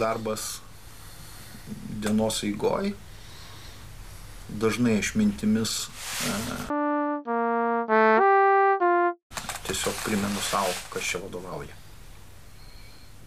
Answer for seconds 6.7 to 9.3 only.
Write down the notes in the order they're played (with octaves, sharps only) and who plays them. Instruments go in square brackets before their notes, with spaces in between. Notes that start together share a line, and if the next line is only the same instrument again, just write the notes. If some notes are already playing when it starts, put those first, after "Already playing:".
Already playing: [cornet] D4
A#3
A3
G4
F4